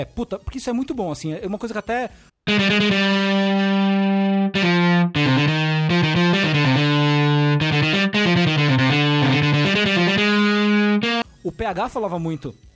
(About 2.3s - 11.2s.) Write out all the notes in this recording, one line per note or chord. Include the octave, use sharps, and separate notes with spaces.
G#3
G3
G#3
G#3
G3
G3
F3
D3
C3
D3
D#3
F3
D#3
F3
G3
D#3
D3
C3
D3
D#3
D3
D#3
G3
G#3
F3
F3
D#3
D3
C3
C3
D3
C3
D3
D3
D3
G3
G#3
G3
F3
G3
G#3
A#3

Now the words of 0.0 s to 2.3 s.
é, puta, porque isso é muito bom, assim. É uma coisa que até